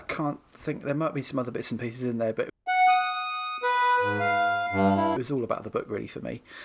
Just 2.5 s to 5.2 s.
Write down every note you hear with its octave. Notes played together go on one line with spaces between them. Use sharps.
F#5
D#6
B4
G#2
F5
G2
E4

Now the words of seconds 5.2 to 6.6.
was all about the book really for me.